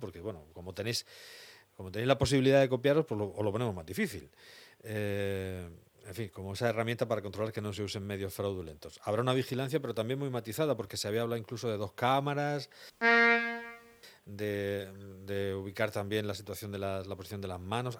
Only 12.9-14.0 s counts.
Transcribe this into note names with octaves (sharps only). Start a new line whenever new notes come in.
A#3